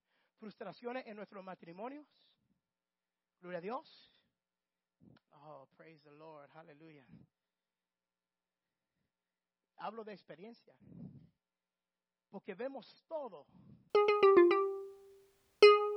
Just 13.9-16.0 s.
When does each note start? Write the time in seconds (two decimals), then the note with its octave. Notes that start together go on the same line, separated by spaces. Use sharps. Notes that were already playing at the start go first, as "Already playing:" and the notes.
13.95 G#4
14.08 G#4
14.23 G4
14.37 F4
14.51 G4
15.62 G#4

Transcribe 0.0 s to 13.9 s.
Frustraciones en nuestros matrimonios. Gloria a Dios. Oh, praise the Lord, aleluya. Hablo de experiencia. Porque vemos todo